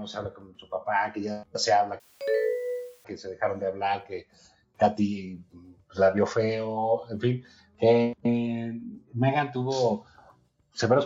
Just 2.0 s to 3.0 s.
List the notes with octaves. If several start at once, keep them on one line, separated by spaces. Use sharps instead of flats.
C#5
A4
B4